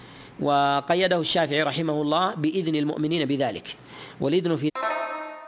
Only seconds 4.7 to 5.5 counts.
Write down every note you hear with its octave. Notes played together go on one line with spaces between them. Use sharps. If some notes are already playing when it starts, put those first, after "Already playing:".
C4
A3
D#4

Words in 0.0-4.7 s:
وقيده الشافعي رحمه الله بإذن المؤمنين بذلك. والإذن في